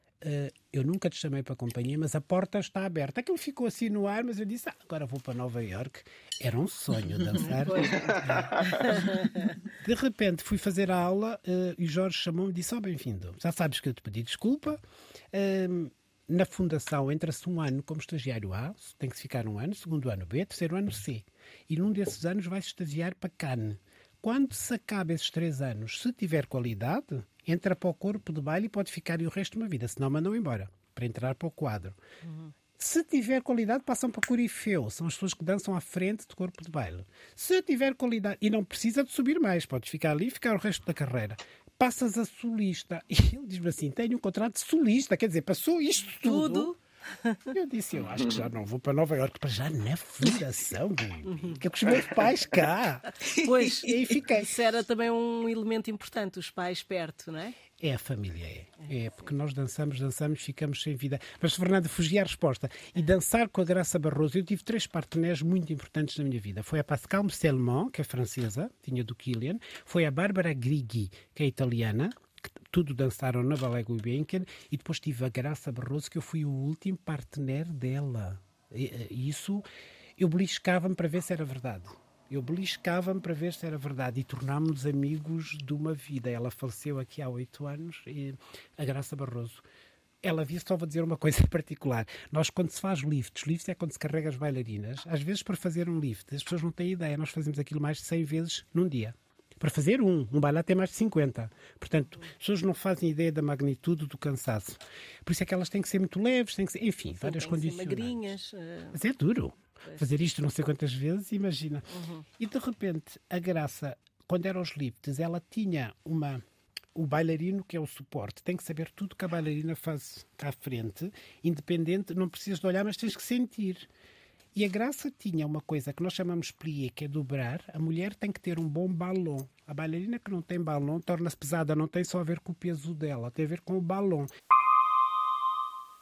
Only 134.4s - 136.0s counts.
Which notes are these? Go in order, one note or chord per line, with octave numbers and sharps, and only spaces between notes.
C6 D6 D#6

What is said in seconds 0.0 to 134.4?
Uh, eu nunca te chamei para a companhia, mas a porta está aberta. Aquilo ficou assim no ar, mas eu disse, ah, agora vou para Nova York. Era um sonho dançar. de repente fui fazer a aula uh, e Jorge chamou-me e disse, oh, bem-vindo. Já sabes que eu te pedi desculpa. Uh, na fundação entra-se um ano como estagiário A, tem que ficar um ano, segundo ano B, terceiro ano C. E num desses anos vai-se estagiar para Cannes. Quando se acaba esses três anos, se tiver qualidade, entra para o corpo de baile e pode ficar o resto de uma vida, senão mandam embora, para entrar para o quadro. Uhum. Se tiver qualidade, passam para corifeu. São as pessoas que dançam à frente do corpo de baile. Se tiver qualidade, e não precisa de subir mais, podes ficar ali e ficar o resto da carreira. Passas a solista. E ele diz-me assim: tenho um contrato de solista, quer dizer, passou isto tudo. tudo eu disse, eu acho que já não vou para Nova Iorque, para já na fundação, que é com os meus pais cá. Pois, e aí fiquei. Isso era também um elemento importante, os pais perto, não é? É a família, é. É, porque nós dançamos, dançamos, ficamos sem vida. Mas, Fernanda, fugi à resposta. E dançar com a Graça Barroso, eu tive três partenaires muito importantes na minha vida. Foi a Pascal Musselman, que é francesa, tinha do Killian. Foi a Bárbara Grighi, que é italiana, tudo dançaram na Ballet Gulbenkian e depois tive a Graça Barroso, que eu fui o último partner dela. E, isso, eu beliscava-me para ver se era verdade. Eu beliscava-me para ver se era verdade e tornámos-nos amigos de uma vida. Ela faleceu aqui há oito anos, e a Graça Barroso. Ela via, só vou dizer uma coisa particular. Nós, quando se faz lifts, lifts é quando se carrega as bailarinas, às vezes para fazer um lift, as pessoas não têm ideia, nós fazemos aquilo mais de 100 vezes num dia para fazer um. Um bailado tem mais de 50. Portanto, as pessoas não fazem ideia da magnitude do cansaço. Por isso é que elas têm que ser muito leves, têm que ser, enfim, Sim, várias condições. magrinhas. Uh... Mas é duro. Pois. Fazer isto não sei quantas vezes, imagina. Uhum. E de repente, a graça, quando era os lifts, ela tinha uma o bailarino, que é o suporte, tem que saber tudo que a bailarina faz cá à frente, independente, não precisas de olhar, mas tens que sentir. E a graça tinha uma coisa que nós chamamos plié, que é dobrar. A mulher tem que ter um bom balão. A bailarina que não tem balão torna-se pesada, não tem só a ver com o peso dela, tem a ver com o balão.